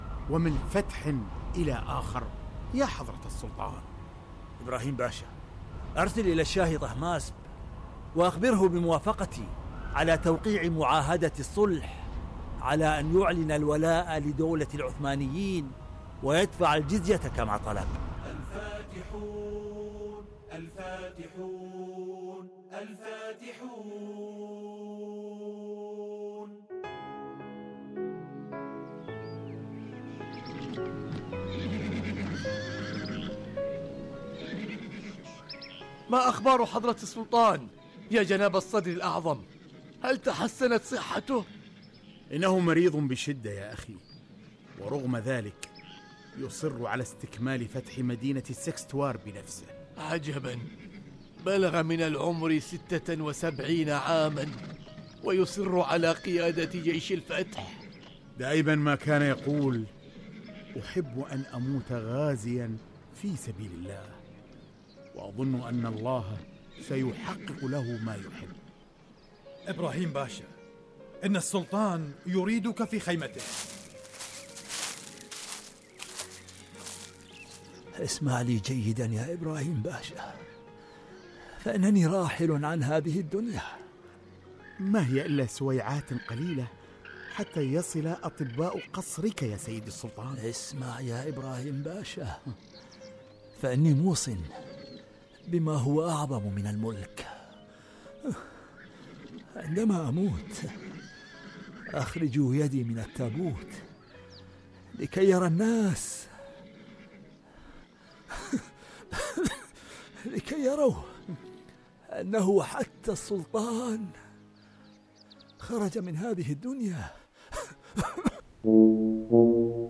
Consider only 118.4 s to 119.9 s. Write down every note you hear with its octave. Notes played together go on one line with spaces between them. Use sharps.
A2
A#2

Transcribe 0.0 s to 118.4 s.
ومن فتح إلى آخر. يا حضرة السلطان. إبراهيم باشا أرسل إلى الشاه طهماسب وأخبره بموافقتي على توقيع معاهدة الصلح على أن يعلن الولاء لدولة العثمانيين ويدفع الجزية كما طلب. الفاتحون الفاتحون الفاتحون. ما أخبار حضرة السلطان؟ يا جناب الصدر الأعظم هل تحسنت صحته؟ إنه مريض بشدة يا أخي ورغم ذلك يصر على استكمال فتح مدينة السكستوار بنفسه. عجبا بلغ من العمر ستة وسبعين عاما ويصر على قيادة جيش الفتح. دائما ما كان يقول أحب أن أموت غازيا في سبيل الله. وأظن أن الله سيحقق له ما يحب. إبراهيم باشا إن السلطان يريدك في خيمته. اسمع لي جيدا يا إبراهيم باشا. فإنني راحل عن هذه الدنيا. ما هي إلا سويعات قليلة حتى يصل أطباء قصرك يا سيدي السلطان؟ اسمع يا إبراهيم باشا. فإني موصٍ بما هو أعظم من الملك. عندما أموت أخرجوا يدي من التابوت لكي يرى الناس. لكي يروا أنه حتى السلطان خرج من هذه الدنيا.